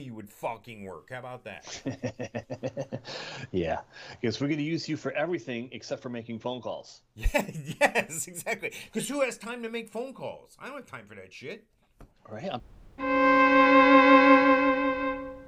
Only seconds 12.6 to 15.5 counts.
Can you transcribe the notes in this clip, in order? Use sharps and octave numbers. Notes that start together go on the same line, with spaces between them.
C#4 C5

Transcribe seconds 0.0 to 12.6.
you would fucking work. How about that? Yeah, because we're going to use you for everything except for making phone calls. Yeah, yes, exactly. Because who has time to make phone calls? I don't have time for that shit. All right, I'm